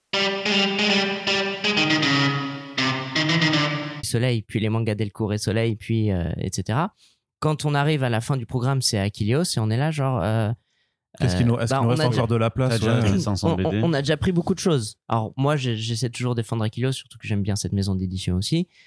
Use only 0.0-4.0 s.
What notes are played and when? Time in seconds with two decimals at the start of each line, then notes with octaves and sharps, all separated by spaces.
0.14 G3
0.46 G#3
0.52 G3
0.79 G#3
0.90 G3
1.27 G3
1.64 G#3
1.77 D#3
1.90 D#3
2.03 C#3
2.78 C3
3.16 D#3
3.29 E3
3.42 D#3
3.53 D3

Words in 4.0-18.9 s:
Soleil, puis les mangas Delcourt et Soleil, puis euh, etc. Quand on arrive à la fin du programme, c'est Achilleos et on est là genre. Est-ce qu'il nous, est-ce bah, qu'il nous on reste a encore de la place T'as déjà ouais. les 500 on, BD. on- on a déjà pris beaucoup de choses. Alors moi, j'ai- j'essaie toujours de défendre Achilleos, surtout que j'aime bien cette maison d'édition aussi.